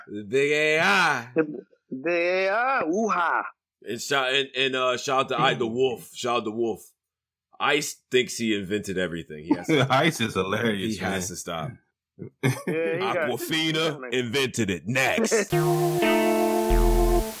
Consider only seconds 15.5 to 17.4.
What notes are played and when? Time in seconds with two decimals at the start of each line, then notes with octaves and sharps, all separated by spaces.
15.52 D#3 F4
16.02 A3 D#4
16.70 E1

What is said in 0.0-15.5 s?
the big AI, They are woo-ha. and shout and, and uh, shout out to I the Wolf, shout out to Wolf. Ice thinks he invented everything. He has to, Ice is hilarious. he man. has to stop. Yeah, Aquafina invented it next.